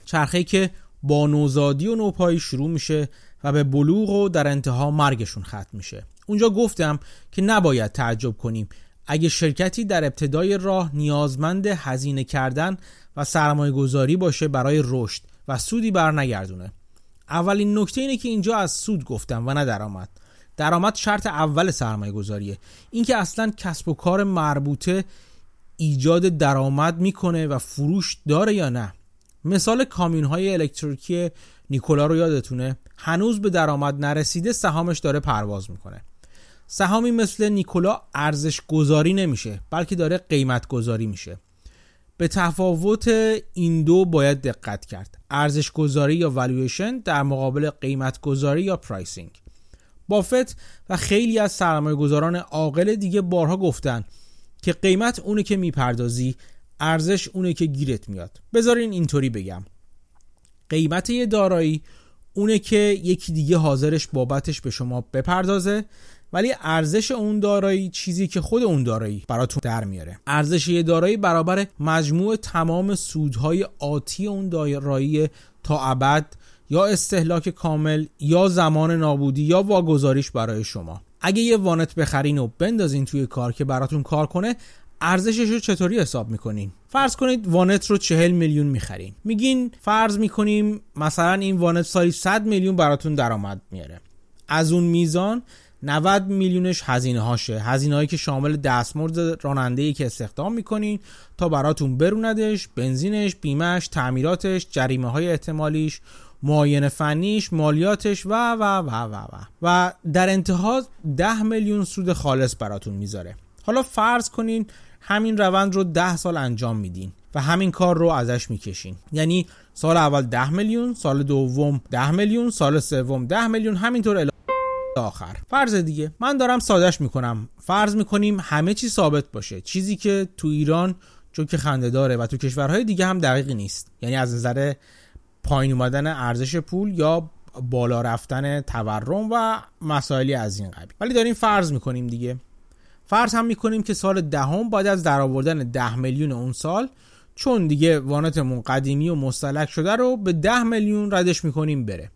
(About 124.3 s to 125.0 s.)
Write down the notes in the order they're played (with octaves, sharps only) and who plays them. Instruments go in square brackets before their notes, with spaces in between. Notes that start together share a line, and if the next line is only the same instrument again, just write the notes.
[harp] C5